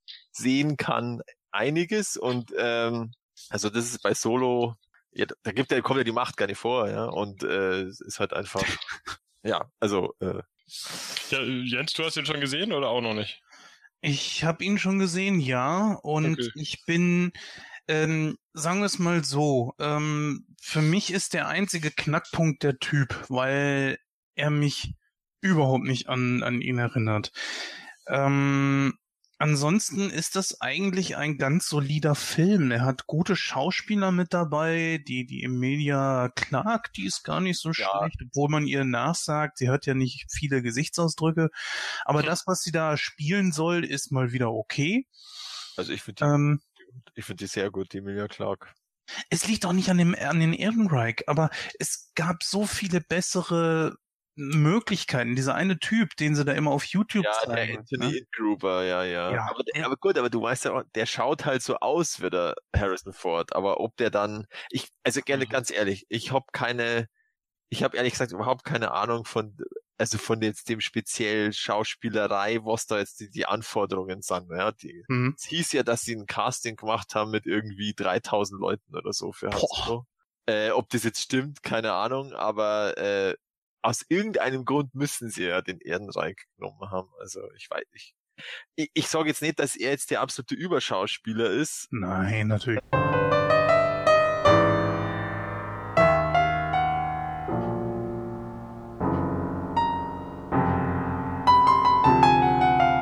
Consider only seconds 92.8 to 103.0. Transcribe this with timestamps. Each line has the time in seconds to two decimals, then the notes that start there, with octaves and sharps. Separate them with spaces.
92.93 A1 G2 D3 C5
93.12 B4
93.32 D5
93.50 D#5
93.69 E5
94.07 D#5
94.45 A1 G#2 E3 D5
95.97 D#2 D#3 E5
96.35 F5
96.73 F#5
97.48 B1 A#2 F3
99.00 F#1 F2 C#3 E3
99.77 A#5
100.52 F#1 F2 C3
101.47 B5
101.67 C6
101.85 B5
102.04 D2 C3 F3 A5
102.23 G#5
102.42 F#5
102.61 F#5
102.80 F5